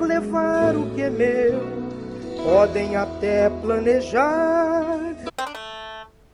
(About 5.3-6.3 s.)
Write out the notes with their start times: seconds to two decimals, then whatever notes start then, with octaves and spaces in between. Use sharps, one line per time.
5.38 C4
5.47 D4
5.55 A3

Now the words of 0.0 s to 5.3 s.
levar o que é meu. Podem até planejar,